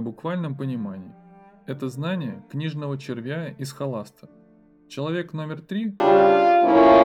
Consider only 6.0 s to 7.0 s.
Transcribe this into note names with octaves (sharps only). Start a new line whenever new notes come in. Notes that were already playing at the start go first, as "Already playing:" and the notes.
Already playing: C#3 G3 D4 F4
A2 F3 A#3 C#4 E4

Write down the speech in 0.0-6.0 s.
буквальном понимании. Это знание книжного червя из холаста. Человек номер три,